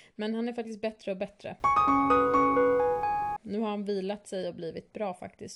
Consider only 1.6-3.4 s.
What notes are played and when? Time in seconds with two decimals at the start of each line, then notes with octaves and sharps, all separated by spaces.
1.64 G#5 C#6
1.76 D#6
1.87 C#4 C#6
2.10 B4 D#6
2.34 C#4 C#6
2.57 B4
2.80 G#5
3.03 G#5